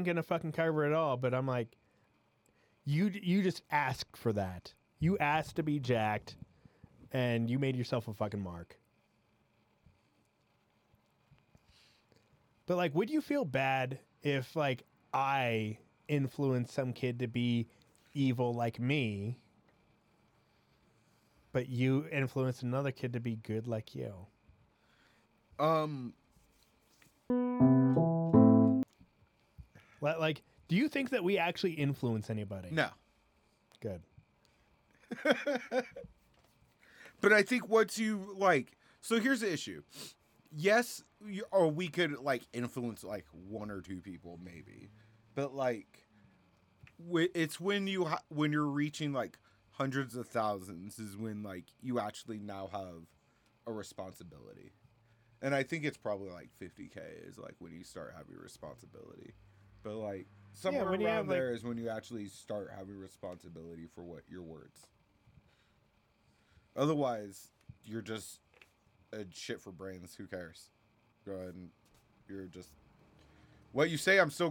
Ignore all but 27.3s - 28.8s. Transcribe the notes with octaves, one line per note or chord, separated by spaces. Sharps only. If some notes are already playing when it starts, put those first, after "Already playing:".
Already playing: B3
C3
E3
A2 C4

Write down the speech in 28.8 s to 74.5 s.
Li- Like, do you think that we actually influence anybody? no. Good. But I think once you like, so here's the issue. Yes, or we could like influence like one or two people maybe, but like, it's when you ha- when you're reaching like hundreds of thousands is when like you actually now have a responsibility, and I think it's probably like 50k is like when you start having responsibility, but like somewhere you around have, like- there is when you actually start having responsibility for what your words. Otherwise, you're just a shit for brains. Who cares? Go ahead and you're just what you say. I'm still